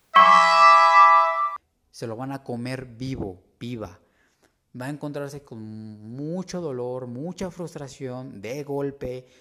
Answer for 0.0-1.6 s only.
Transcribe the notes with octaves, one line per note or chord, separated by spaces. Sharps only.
E5 G#5 B5 C#6 D6